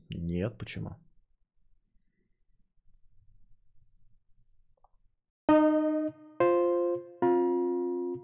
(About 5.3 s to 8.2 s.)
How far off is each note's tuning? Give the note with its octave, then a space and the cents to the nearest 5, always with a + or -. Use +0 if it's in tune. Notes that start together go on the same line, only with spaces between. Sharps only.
D#4 -25 D#5 +0
F4 +0 C5 +0
C4 +30 F4 +20 A#5 +45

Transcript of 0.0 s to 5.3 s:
Нет, почему?